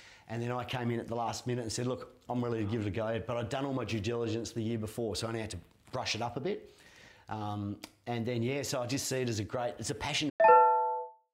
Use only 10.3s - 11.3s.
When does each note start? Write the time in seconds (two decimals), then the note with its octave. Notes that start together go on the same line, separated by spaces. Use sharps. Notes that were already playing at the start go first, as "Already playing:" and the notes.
10.40 E5
10.44 A5
10.48 B4